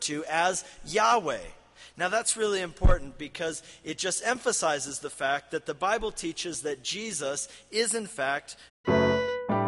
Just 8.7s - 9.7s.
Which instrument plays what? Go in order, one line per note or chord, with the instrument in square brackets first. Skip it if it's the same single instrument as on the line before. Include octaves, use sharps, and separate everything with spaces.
[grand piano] F#1 F#2 F#3 A3 [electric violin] B4
[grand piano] A2 G3 D4 G4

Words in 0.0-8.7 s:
to as Yahweh. Now that's really important because it just emphasizes the fact that the Bible teaches that Jesus is in fact